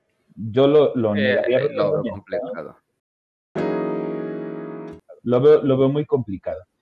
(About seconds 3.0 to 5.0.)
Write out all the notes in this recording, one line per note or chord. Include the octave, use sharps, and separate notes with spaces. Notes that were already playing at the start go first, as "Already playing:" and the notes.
E3 F#3 A#3 C#4 D#4 G#4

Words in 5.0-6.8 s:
Lo veo, lo veo muy complicado.